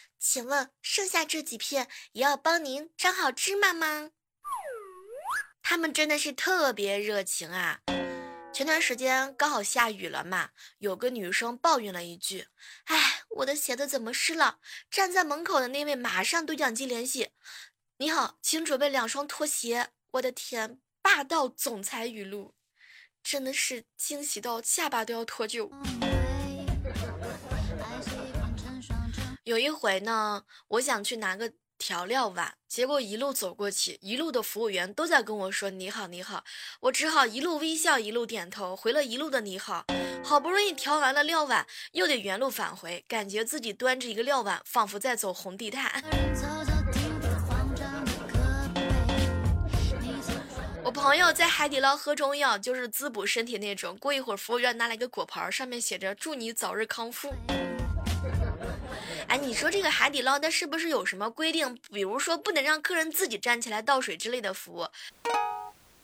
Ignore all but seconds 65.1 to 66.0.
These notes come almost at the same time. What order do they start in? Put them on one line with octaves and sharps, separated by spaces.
A#4 F#5 G#4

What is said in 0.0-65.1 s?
请问剩下这几片也要帮您沾好芝麻吗？他们真的是特别热情啊。前段时间刚好下雨了嘛，有个女生抱怨了一句：“哎，我的鞋子怎么湿了？”站在门口的那位马上对讲机联系：“你好，请准备两双拖鞋。”我的天，霸道总裁语录，真的是惊喜到下巴都要脱臼。有一回呢，我想去拿个。调料碗，结果一路走过去，一路的服务员都在跟我说你好你好，我只好一路微笑一路点头，回了一路的你好。好不容易调完了料碗，又得原路返回，感觉自己端着一个料碗，仿佛在走红地毯。我朋友在海底捞喝中药，就是滋补身体那种。过一会儿，服务员拿来一个果盘，上面写着祝你早日康复。哎，你说这个海底捞，它是不是有什么规定？比如说不能让客人自己站起来倒水之类的服务？